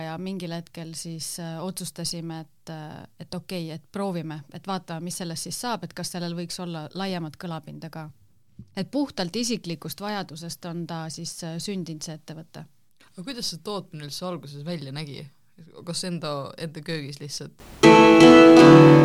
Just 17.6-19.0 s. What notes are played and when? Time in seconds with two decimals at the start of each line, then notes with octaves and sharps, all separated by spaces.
17.83 E3 A3 E5
18.20 E3 B3 E5
18.56 D3 F#3 B3